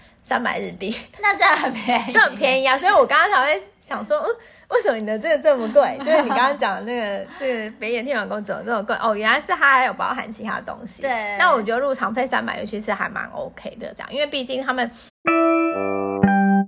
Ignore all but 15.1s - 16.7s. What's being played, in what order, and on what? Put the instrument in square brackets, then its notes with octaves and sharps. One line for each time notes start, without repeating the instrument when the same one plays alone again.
[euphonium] E4 [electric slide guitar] D5 E5
[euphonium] G2
[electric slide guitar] G3 G5